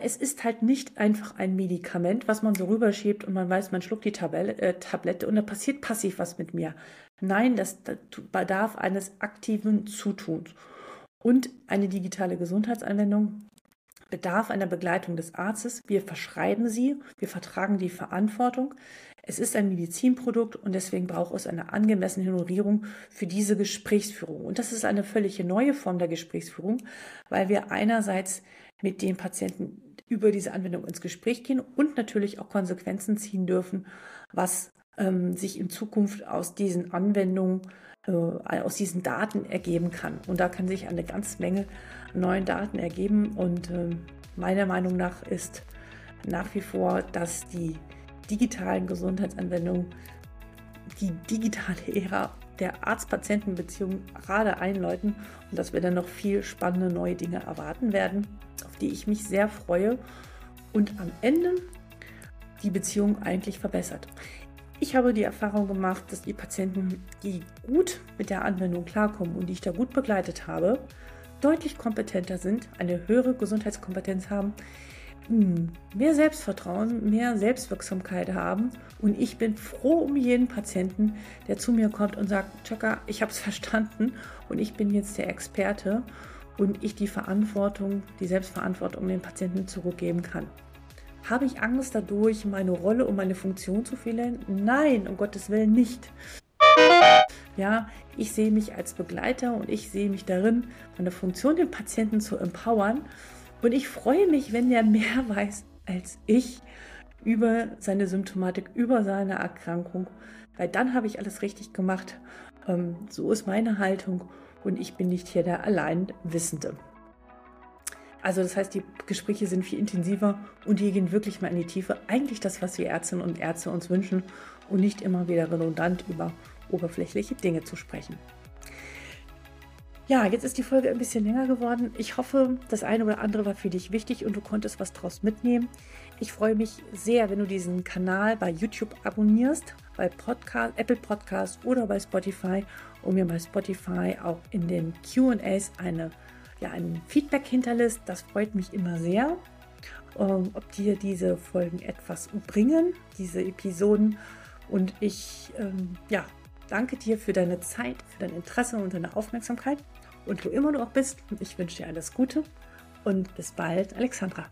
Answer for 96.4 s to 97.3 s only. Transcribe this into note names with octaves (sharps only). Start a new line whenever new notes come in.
D#5 D6
D#4 B4
F4
D#5 F#5 G5